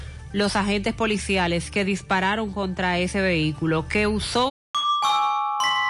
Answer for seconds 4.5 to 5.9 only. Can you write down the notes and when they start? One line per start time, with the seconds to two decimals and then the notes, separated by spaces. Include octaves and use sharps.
4.75 D6
5.02 G#5 C#6 E6
5.60 C6 B6